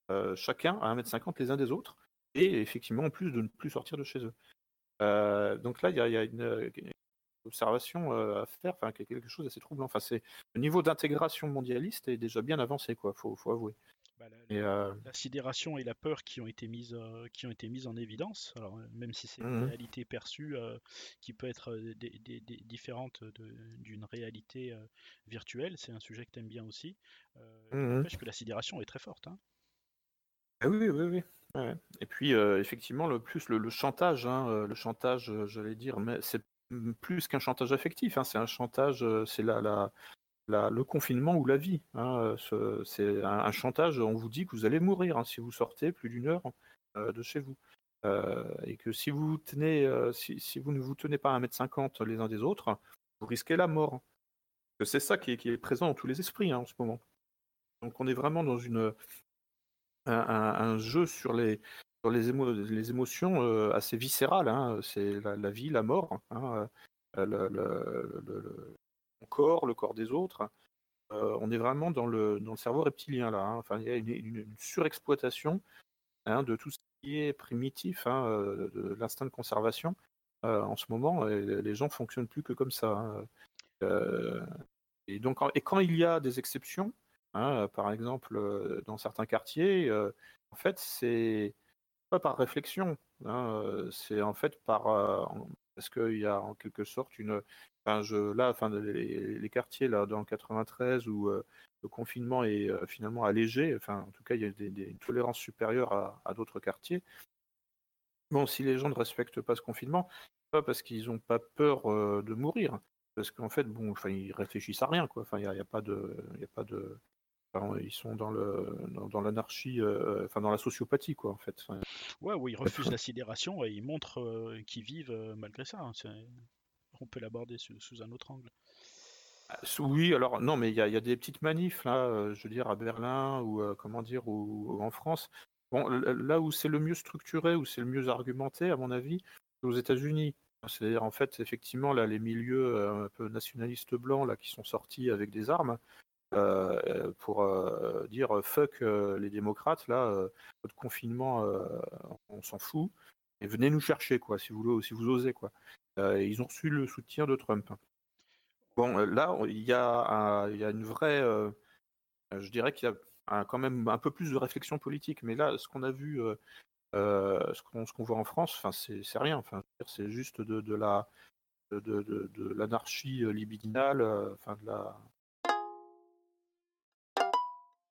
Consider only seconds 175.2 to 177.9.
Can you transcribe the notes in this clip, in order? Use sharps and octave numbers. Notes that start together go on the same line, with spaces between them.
F4 G#4
G3 F5
B5